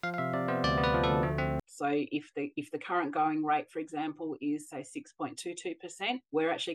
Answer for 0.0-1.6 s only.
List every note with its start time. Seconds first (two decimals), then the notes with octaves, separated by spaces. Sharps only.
0.03 F3 F5
0.14 F5
0.18 C3 E5
0.33 C3 D5
0.48 B3 C5
0.64 D2 D5
0.78 B3
0.84 B4
0.94 F3
1.04 D2 A4
1.23 A3
1.38 C4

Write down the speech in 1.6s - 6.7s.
So if the if the current going rate, for example, is say 6.22%, we're actually